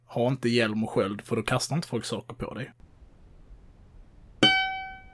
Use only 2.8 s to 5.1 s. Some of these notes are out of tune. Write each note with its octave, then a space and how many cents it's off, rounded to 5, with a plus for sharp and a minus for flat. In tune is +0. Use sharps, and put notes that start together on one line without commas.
G5 -45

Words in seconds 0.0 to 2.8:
Ha inte hjälm och sköld för då kastar inte folk saker på dig.